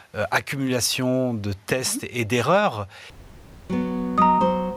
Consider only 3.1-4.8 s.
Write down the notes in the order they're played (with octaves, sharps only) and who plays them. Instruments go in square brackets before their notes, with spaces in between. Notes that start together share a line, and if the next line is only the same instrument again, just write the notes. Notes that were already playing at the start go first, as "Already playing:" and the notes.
[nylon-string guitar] F#3 B3
[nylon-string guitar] F#3 D#5 [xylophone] A#5 D#6
[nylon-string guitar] F#3 C5